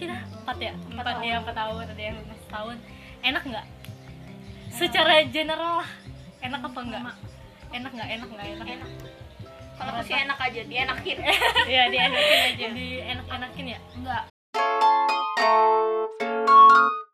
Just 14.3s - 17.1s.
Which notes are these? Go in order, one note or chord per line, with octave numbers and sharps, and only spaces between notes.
C#4 F4 A4
A5 C6
C6 D#6
A3 C4 F4 A4 A#5 C#6
A#3 C#4 A4
C#6 F6
F6
D#6 F#6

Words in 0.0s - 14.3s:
kita? Empat ya? Empat ya empat tahun. Ada yang lima tahun. Enak nggak? Secara general lah. Enak apa enggak enak. Nggak? Enak nggak? Enak. Enak. Kalau aku sih enak aja dienakin. Iya dienakin aja. Di enak enakin ya? Enggak